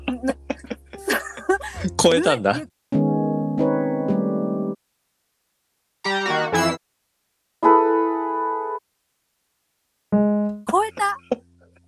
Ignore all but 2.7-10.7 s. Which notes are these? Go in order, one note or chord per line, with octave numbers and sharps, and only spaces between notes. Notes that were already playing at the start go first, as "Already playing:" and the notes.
D#3 G#3 B3 C#4
C4 D#4 B4 C#5
G3 A3 G4
G3 G4 A#5
D#3 A#3 F#4
F2 E3 E4 E6 C7
E4 G#4 A4 B4
G#3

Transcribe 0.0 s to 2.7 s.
な超えたんだう。